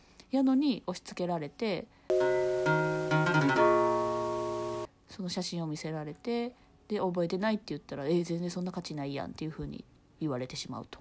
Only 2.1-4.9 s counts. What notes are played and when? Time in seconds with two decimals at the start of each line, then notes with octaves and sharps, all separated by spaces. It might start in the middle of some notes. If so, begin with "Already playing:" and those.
Already playing: F#4 C5 D#5
2.20 C3
2.66 D#3
3.11 D#3
3.26 F3
3.34 D#3
3.41 C#3
3.49 C3
3.56 A#2 F4 G#4 D#5 A#5 C#6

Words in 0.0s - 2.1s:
やのに押し付けられて